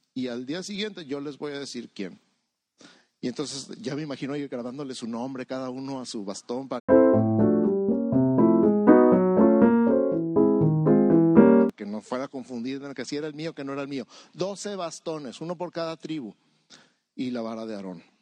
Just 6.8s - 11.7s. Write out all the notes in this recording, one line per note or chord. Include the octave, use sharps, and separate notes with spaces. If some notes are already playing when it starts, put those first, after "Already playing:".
C4 E4 A4 C5
A2
F3 A3 D4 F#4
G3
A#3 C#4
C3
F3 A3 C4 E4
G#3
B3 D#4 F#4
F#3
A3 C#4 F4
A#3
C#4 F#4 A4 C5
E3
G#3 C4 E4 G#4
D#3
G#3 C4 F4
E3
G3 A#3 C#4